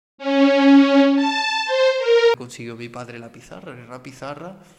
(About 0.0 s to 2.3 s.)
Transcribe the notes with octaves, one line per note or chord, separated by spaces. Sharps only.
C#4
A5
C5
A#4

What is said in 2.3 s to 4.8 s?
consiguió mi padre la pizarra. Era pizarra,